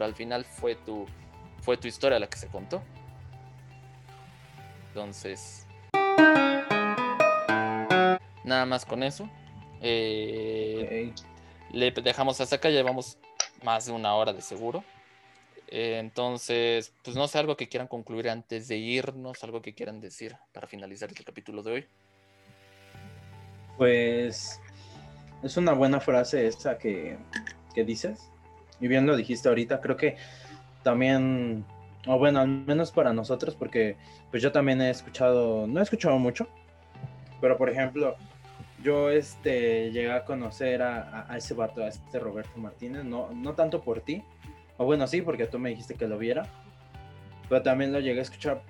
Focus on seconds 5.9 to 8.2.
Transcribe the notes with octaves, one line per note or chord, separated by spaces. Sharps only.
G4
D#4
C#4
G#3
B3
D#5
A2
F#3